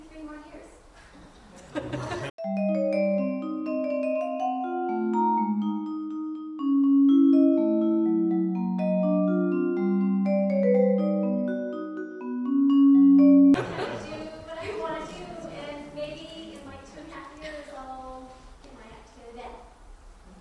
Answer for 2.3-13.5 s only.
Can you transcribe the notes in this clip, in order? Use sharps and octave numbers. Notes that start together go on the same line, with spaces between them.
E5
G3
D#5
D#4
C#5
G3 D5
C4
D#4
C4 D#5
D5
C4
D#5
C4
F5
C4 F#5
F4
A3
D#4 A#5
G#3
D#4
D#4
D#4
D#4
C#4
C#4
E4
E4 D#5
A3
E4
F#3
F#3
A#3
F#3 D#5
D4
F4
C4
G3
C4
G3 D5
G3 C#5
B4
G3 C5
D#4 D5
B3
F#4
D#4
F#4
B3
C#4
C#4
F#3
C#4 D5